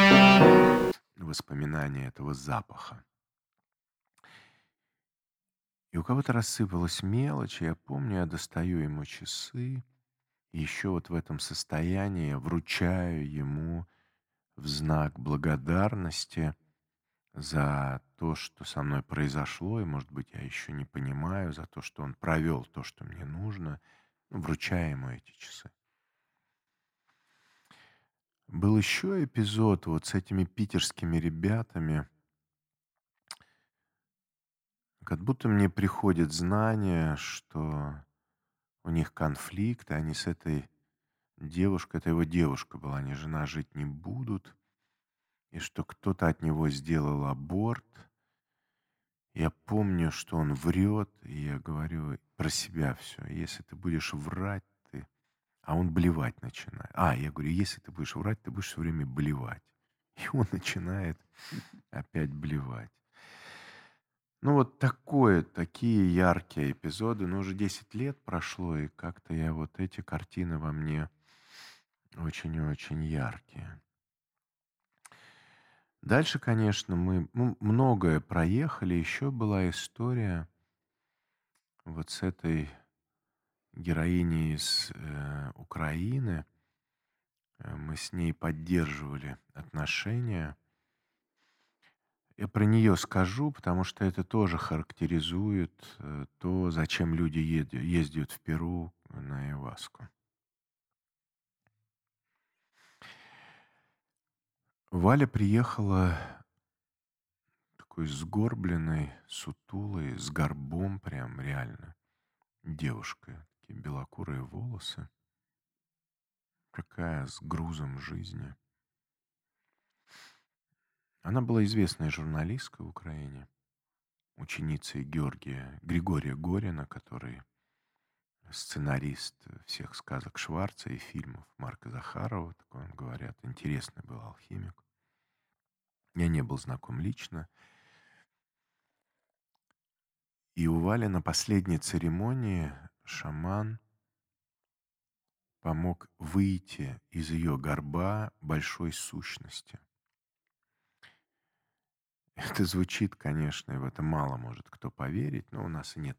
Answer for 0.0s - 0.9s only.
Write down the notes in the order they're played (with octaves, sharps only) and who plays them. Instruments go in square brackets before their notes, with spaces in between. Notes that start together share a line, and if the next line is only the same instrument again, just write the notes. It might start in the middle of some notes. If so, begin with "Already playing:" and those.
Already playing: [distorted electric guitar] G3
[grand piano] C3
D#3 F#3 B3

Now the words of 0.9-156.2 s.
воспоминания этого запаха. И у кого-то рассыпалась мелочь, и я помню, я достаю ему часы, еще вот в этом состоянии вручаю ему в знак благодарности за то, что со мной произошло, и, может быть, я еще не понимаю, за то, что он провел то, что мне нужно, ну, вручаю ему эти часы. Был еще эпизод вот с этими питерскими ребятами. Как будто мне приходит знание, что у них конфликт, и они с этой девушкой, это его девушка была, они жена жить не будут, и что кто-то от него сделал аборт. Я помню, что он врет, и я говорю про себя все. Если ты будешь врать, а он блевать начинает. А, я говорю, если ты будешь врать, ты будешь все время блевать. И он начинает опять блевать. Ну вот такое, такие яркие эпизоды. Но уже 10 лет прошло, и как-то я вот эти картины во мне очень и очень яркие. Дальше, конечно, мы ну, многое проехали. Еще была история вот с этой героини из э, Украины. Э, мы с ней поддерживали отношения. Я про нее скажу, потому что это тоже характеризует э, то, зачем люди ездят, в Перу на Иваску. Валя приехала такой сгорбленной, сутулой, с горбом прям реально девушкой такие белокурые волосы, какая с грузом жизни. Она была известная журналистка в Украине, ученицей Георгия Григория Горина, который сценарист всех сказок Шварца и фильмов Марка Захарова, такой он, говорят, интересный был алхимик. Я не был знаком лично. И у Вали на последней церемонии шаман помог выйти из ее горба большой сущности. Это звучит, конечно, и в это мало может кто поверить, но у нас и нет